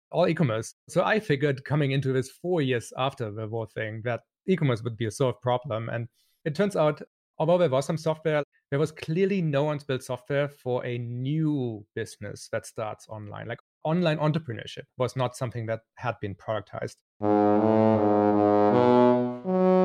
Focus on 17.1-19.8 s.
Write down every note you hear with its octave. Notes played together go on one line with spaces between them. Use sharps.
G#2
A2
G#2
G#2
B2
F#3